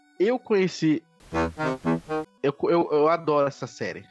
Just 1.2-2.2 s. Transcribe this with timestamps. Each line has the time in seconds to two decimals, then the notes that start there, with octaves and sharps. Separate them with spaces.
1.34 E2
1.58 C3 D#3
1.84 E2
2.09 D#3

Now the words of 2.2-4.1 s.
Eu, eu, eu adoro essa série.